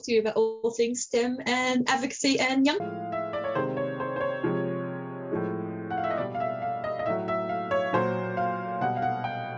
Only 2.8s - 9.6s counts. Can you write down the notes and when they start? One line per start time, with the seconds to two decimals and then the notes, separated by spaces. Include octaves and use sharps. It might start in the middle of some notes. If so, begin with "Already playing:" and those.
Already playing: A2 F3 G#3 F5
3.12 E5
3.33 D5
3.44 C#5
3.55 C3 D#3 G#3 C5
3.77 C#5
4.00 C5
4.16 C5
4.21 C#5
4.43 C3 F3 G#3
5.31 A2 F3 G#3
5.90 F#5
5.97 F5
6.04 E5
6.10 D#5
6.18 B2 G3 D5
6.35 F5
6.40 E5
6.62 F5
6.84 D#5
6.99 D#5
7.05 A2 E5
7.10 F#3
7.28 E5
7.49 F5
7.71 C#5
7.93 A#2 F#3 C5
8.37 F5
8.81 B2 G3 F#5
8.96 F5
9.02 F#5
9.24 G5